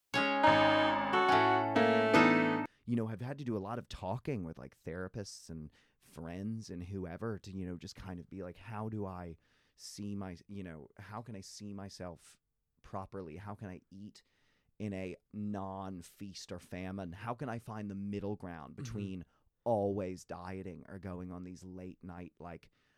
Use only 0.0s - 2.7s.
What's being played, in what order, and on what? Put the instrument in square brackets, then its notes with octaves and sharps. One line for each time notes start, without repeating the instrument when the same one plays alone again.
[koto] G#3 C#4 C#5
[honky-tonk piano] G#1 A#5 [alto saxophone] D#4
[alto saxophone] F#4 [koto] A4
[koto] A2 C#4 [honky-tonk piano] F#5
[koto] A2 [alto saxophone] A3 [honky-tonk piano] A#3
[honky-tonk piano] E3 B3 [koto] D4 D#4 A4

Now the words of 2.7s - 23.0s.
you know, have had to do a lot of talking with like therapists and friends and whoever to, you know, just kind of be like, how do I see my, you know, how can I see myself properly? How can I eat in a non feast or famine? How can I find the middle ground mm-hmm. between always dieting or going on these late night, like,